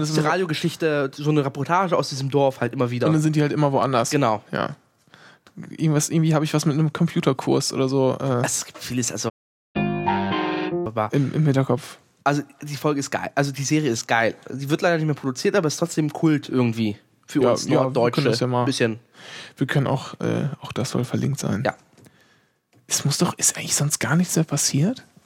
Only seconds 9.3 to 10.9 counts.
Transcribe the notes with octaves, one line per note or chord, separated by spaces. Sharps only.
G#1 F4
G2 G5 A5 A#5
F3 D#4 F#4 G#4 C6
F3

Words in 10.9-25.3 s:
aber, im, im Hinterkopf. also die Folge ist geil. Also die Serie ist geil. Sie wird leider nicht mehr produziert, aber ist trotzdem Kult irgendwie. Für Ja, uns ja, wir Norddeutsche. können das ja mal- bisschen. Wir können auch, äh, auch das soll verlinkt sein. Ja. Es muss doch, ist eigentlich sonst gar nichts mehr passiert?